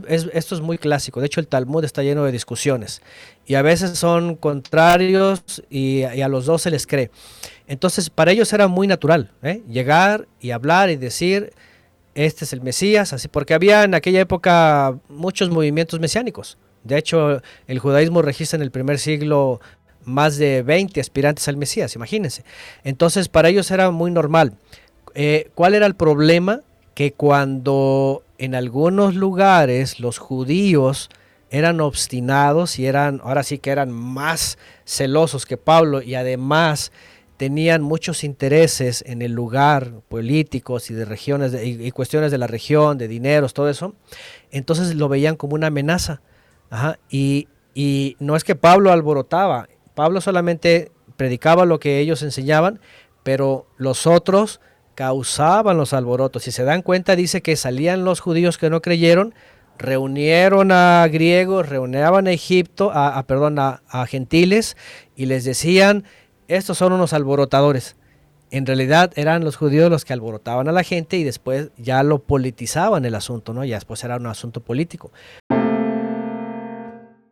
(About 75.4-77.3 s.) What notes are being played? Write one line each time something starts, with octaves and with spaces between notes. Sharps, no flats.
C3 A3 A#3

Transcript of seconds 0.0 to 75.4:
es- esto es muy clásico, de hecho el Talmud está lleno de discusiones y a veces son contrarios y, y a los dos se les cree. Entonces para ellos era muy natural ¿eh? llegar y hablar y decir, este es el Mesías, así porque había en aquella época muchos movimientos mesiánicos. De hecho, el judaísmo registra en el primer siglo más de 20 aspirantes al Mesías, imagínense. Entonces, para ellos era muy normal. Eh, ¿Cuál era el problema? Que cuando en algunos lugares los judíos eran obstinados y eran, ahora sí que eran más celosos que Pablo y además tenían muchos intereses en el lugar, políticos y de regiones y, y cuestiones de la región, de dineros, todo eso, entonces lo veían como una amenaza. Ajá, Y, y no es que Pablo alborotaba, Pablo solamente predicaba lo que ellos enseñaban, pero los otros causaban los alborotos. Si se dan cuenta, dice que salían los judíos que no creyeron, reunieron a griegos, reunían a Egipto, a, perdón, a, a gentiles, y les decían, estos son unos alborotadores. En realidad eran los judíos los que alborotaban a la gente y después ya lo politizaban el asunto, ¿no? Ya después era un asunto político.